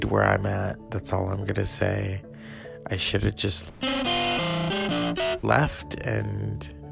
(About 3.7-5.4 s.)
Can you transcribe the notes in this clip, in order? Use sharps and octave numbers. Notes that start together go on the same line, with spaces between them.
C4 C#4
B3 F4
E3 C5
G#3 G4
F3 D4
F#4 E5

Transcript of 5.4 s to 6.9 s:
left and